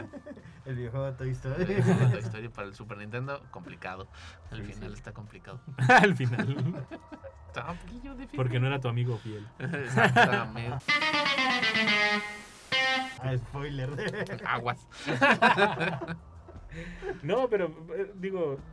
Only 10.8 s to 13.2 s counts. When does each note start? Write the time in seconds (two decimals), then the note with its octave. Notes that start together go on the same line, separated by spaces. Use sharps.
10.89 D4
11.02 D#4
11.14 D4
11.26 C#4
11.38 C4
11.50 B3
11.63 A3
11.75 A3
11.87 G#3
12.72 C4